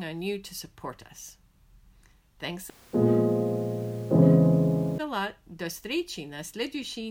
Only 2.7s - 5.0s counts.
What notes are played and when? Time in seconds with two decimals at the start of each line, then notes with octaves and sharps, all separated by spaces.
2.93 A#2 F3 G#3 B3
4.11 E2 C#3 E3 G#3 C4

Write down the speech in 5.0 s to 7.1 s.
a lot. До встречи на следующей